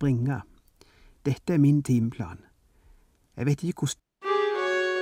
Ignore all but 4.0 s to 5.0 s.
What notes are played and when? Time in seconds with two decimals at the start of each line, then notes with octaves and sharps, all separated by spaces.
4.24 G4 G#4
4.54 F#4 C#5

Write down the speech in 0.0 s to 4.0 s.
bringe. Dette er min timeplan. Jeg vet ikke hvordan